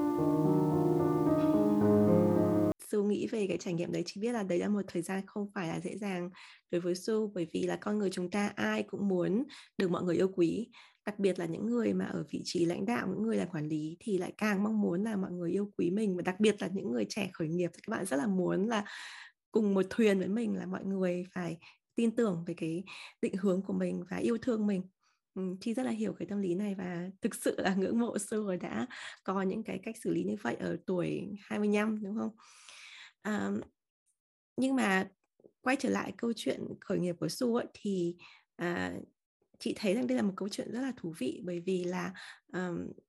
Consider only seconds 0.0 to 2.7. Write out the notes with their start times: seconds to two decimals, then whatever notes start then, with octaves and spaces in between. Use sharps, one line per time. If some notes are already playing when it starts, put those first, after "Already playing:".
Already playing: D4 F4
0.18 D#3
0.45 F#3
0.72 F4
0.99 D4
1.26 D#4
1.54 G#3
1.81 G#2
2.07 F3
2.35 D#4